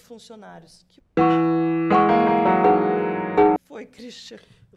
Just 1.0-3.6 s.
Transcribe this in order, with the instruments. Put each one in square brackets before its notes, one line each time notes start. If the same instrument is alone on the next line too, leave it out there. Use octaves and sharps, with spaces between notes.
[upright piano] E3 [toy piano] B4 F#5 C#6
[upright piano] G#3 [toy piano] B4 F#5 C#6
[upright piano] A#3
A#3
F#3
[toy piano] D#4 G#4 B4 F#5
D#4 G#4 B4 F#5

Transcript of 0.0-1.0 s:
funcionários. que